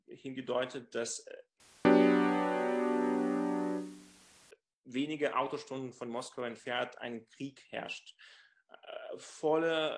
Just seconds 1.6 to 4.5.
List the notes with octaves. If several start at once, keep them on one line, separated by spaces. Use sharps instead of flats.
F#3 B3 D4 G4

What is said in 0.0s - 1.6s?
hingedeutet, dass